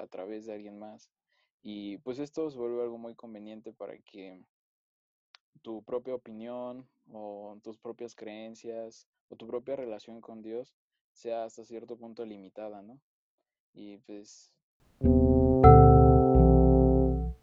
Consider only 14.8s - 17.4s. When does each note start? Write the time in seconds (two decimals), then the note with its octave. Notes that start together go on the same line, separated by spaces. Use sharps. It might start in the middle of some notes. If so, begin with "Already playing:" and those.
15.04 D#1 C3 B3
15.63 C#2 A#2 D3 A4 F#5 E6
16.34 B1 E3